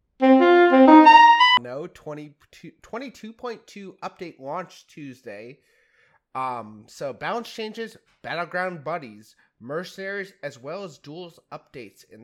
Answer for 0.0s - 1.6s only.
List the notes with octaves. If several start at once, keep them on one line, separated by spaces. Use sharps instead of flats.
C4
F4
C4
D#4
A#5
B5